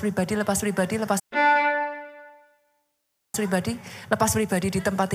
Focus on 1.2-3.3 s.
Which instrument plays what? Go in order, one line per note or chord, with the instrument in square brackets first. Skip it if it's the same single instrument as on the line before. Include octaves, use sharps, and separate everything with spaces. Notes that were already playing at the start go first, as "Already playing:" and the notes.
[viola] D4